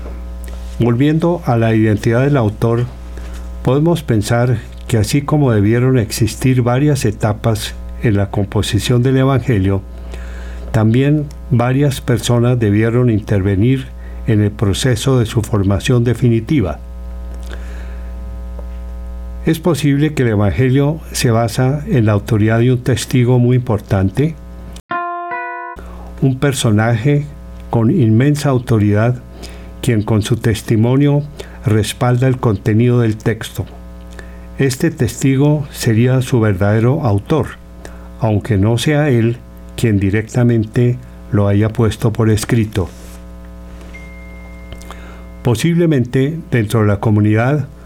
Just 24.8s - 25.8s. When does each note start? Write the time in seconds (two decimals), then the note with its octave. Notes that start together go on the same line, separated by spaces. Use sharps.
24.91 F4
25.31 B4